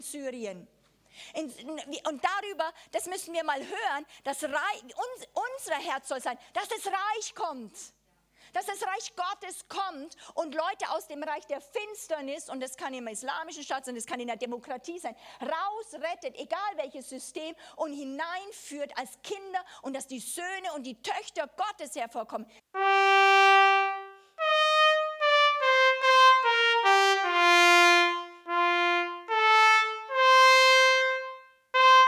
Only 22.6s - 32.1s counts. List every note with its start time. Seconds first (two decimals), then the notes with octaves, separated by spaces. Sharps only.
22.77 G4
24.40 D#5
25.21 D5
25.62 C5
26.03 C5
26.45 A#4
26.85 G4
27.25 F4
28.48 F4
29.30 A4
30.11 C5
31.74 C5